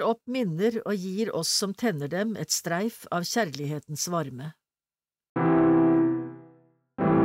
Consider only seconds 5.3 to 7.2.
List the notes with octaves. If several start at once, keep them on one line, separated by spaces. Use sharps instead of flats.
C3 E3 B3 E4
A2 E3 G3 C4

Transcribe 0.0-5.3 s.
opp minner og gir oss som tenner dem, et streif av kjærlighetens varme.